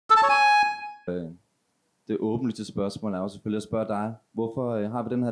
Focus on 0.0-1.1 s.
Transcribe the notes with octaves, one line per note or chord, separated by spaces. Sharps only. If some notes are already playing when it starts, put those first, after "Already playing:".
A4
A5
C#5
G#5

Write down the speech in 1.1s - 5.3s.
øh, det åbenlyse spørgsmål er jo selvfølgelig at spørge dig, hvorfor øh, har vi den her